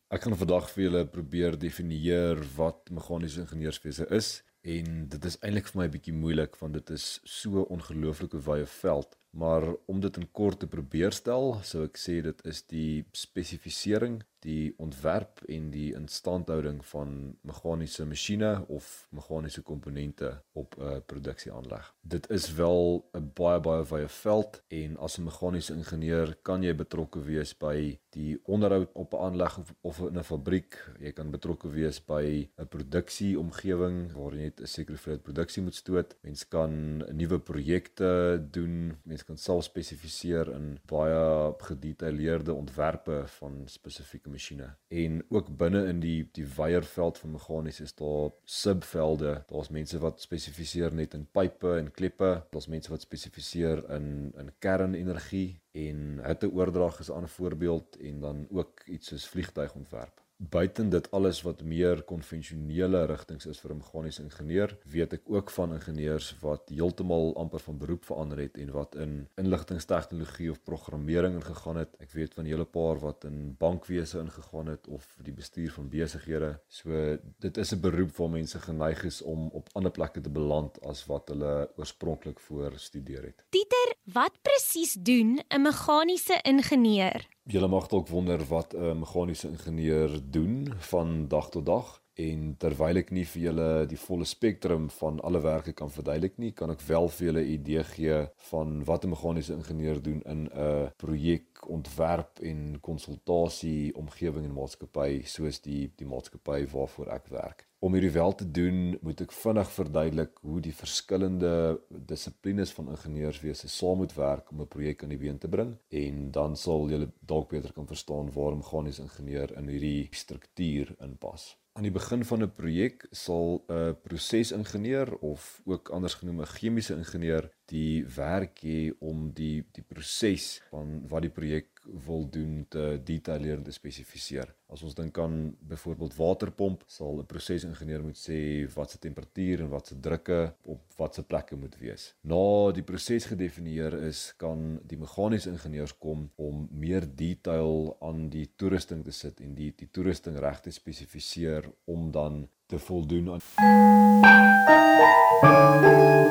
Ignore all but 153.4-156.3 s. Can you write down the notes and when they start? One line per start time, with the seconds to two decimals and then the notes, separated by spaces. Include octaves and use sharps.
153.58 G#3 B4 G#5
154.23 G5
154.67 D#4 D#5 E5 A#5
154.99 A#4 A5 B5
155.43 D3 D#3 C#5 G#5 D6
155.83 G4 A4 E5 G#5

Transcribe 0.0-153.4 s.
Ek gaan vandag vir julle probeer definieer wat meganiese ingenieurswese is en dit is eintlik vir my 'n bietjie moeilik want dit is so ongelooflike wye veld maar om dit in kort te probeer stel sou ek sê dit is die spesifisering die ontwerp en die instandhouding van meganiese masjiene of meganiese komponente op 'n produksieaanleg. Dit is wel 'n baie baie wye veld en as 'n meganiese ingenieur kan jy betrokke wees by die onderhoud op 'n aanleg of, of in 'n fabriek. Jy kan betrokke wees by 'n produksieomgewing waar jy net 'n sekere hoeveelheid produksie moet stoot. Mens kan nuwe projekte doen. Mens kan self spesifiseer in baie gedetailleerde ontwerpe van spesifieke masjiene en ook binne in die die weierveld van meganies is daar subvelde. Daar's mense wat spesifiseer net in pipe en kleppe. Daar's mense wat spesifiseer in in kernenergie. En hitteoordrag is 'n ander voorbeeld en dan ook iets soos vliegtuigontwerp buiten dit alles wat meer konvensionele rigtings is vir 'n meganiese ingenieur, weet ek ook van ingenieurs wat heeltemal amper van beroep verander het en wat in inligtingstegnologie of programmering ingegaan het. Ek weet van 'n hele paar wat in bankwese ingegaan het of die bestuur van besighede. So dit is 'n beroep waar mense geneig is om op ander plekke te beland as wat hulle oorspronklik voor studeer het. Dieter, wat presies doen 'n meganiese ingenieur? Julle mag dalk wonder wat 'n meganiese ingenieur doen van dag tot dag en terwyl ek nie vir julle die volle spektrum van alle werke kan verduidelik nie, kan ek wel vir julle 'n idee gee van wat 'n meganiese ingenieur doen in 'n projek ontwerp en konsultasie omgewing en maatskappy soos die die maatskappy waarvoor ek werk. Om hierdie wel te doen, moet ek vinnig verduidelik hoe die verskillende dissiplines van ingenieurswese saam moet werk om 'n projek aan die been te bring en dan sal julle dalk beter kan verstaan waarom meganiese ingenieur in hierdie struktuur inpas. Aan die begin van 'n projek sal 'n prosesingenieur of ook anders genoem 'n chemiese ingenieur die werk hê om die die proses van wat die projek wil doen te detailleer te spesifiseer. As ons dink aan byvoorbeeld waterpomp, sal 'n prosesingenieur moet sê wat se temperatuur en wat se drukke op watse plekke moet wees. Na die proses gedefinieer is, kan die meganiese ingenieurs kom om meer detail aan die toerusting te sit en die die toerusting reg te spesifiseer om dan te voldoen aan